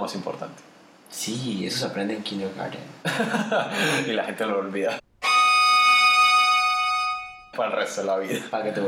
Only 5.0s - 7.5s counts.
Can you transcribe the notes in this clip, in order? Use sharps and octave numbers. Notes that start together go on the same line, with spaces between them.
F#5 D#6